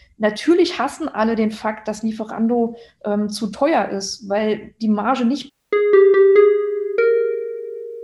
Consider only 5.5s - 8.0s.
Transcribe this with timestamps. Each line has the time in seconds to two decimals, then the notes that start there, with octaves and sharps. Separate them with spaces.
5.72 G#4
5.93 G4
6.14 G4
6.36 G#4
6.98 A#4